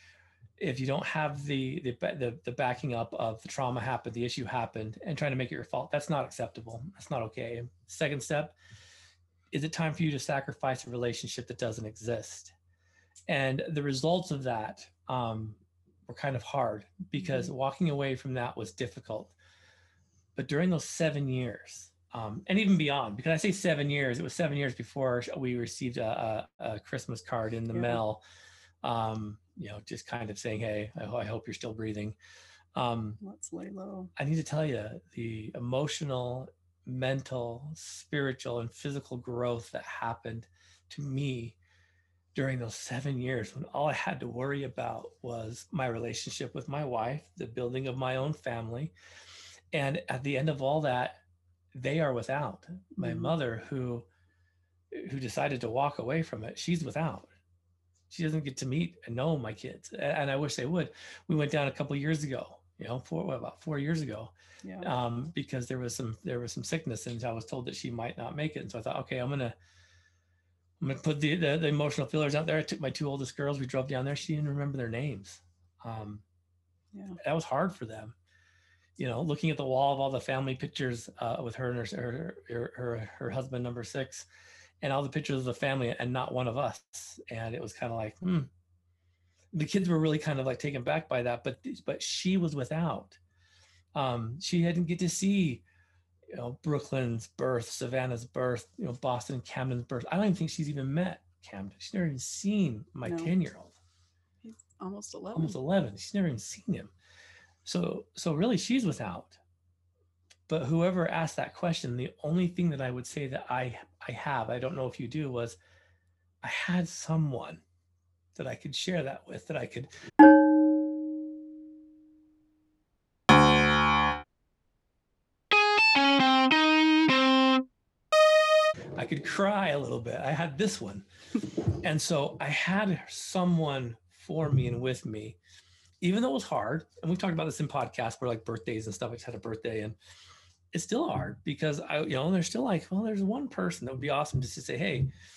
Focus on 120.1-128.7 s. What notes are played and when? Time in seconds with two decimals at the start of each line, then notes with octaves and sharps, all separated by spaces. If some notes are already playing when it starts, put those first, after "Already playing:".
120.19 D#4 C#5
123.29 D2
125.53 G#4
125.79 A5
125.96 C#4
126.20 C4
126.52 D#4
127.10 C4
128.12 D#5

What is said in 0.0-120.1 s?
if you don't have the, the the the backing up of the trauma happened, the issue happened, and trying to make it your fault, that's not acceptable. That's not okay. Second step, is it time for you to sacrifice a relationship that doesn't exist? And the results of that um, were kind of hard because walking away from that was difficult. But during those seven years, um, and even beyond, because I say seven years, it was seven years before we received a, a, a Christmas card in the Yeah. mail, um, you know, just kind of saying, "Hey, I, I hope you're still breathing." Um, let's lay low. I need to tell you the emotional, mental, spiritual, and physical growth that happened to me during those seven years when all I had to worry about was my relationship with my wife, the building of my own family. And at the end of all that, they are without. My Mhm. mother, who who decided to walk away from it, she's without. She doesn't get to meet and know my kids. And I wish they would. We went down a couple years ago, you know, four what, about four years ago Yeah. um, because there was some there was some sickness and I was told that she might not make it. And so I thought, okay, I'm gonna I'm gonna put the the, the emotional feelers out there. I took my two oldest girls. We drove down there. She didn't remember their names. Um, yeah. that was hard for them. You know, looking at the wall of all the family pictures uh, with her and her, her her her her husband, number six, and all the pictures of the family, and not one of us. And it was kind of like, hmm. The kids were really kind of like taken back by that, but but she was without. Um, she didn't get to see, you know, Brooklyn's birth, Savannah's birth, you know, Boston, Camden's birth. I don't even think she's even met Camden. She's never even seen my No. ten year old He's almost 11. almost 11 she's never even seen him so so really she's without but whoever asked that question the only thing that i would say that i i have i don't know if you do was i had someone that i could share that with that i could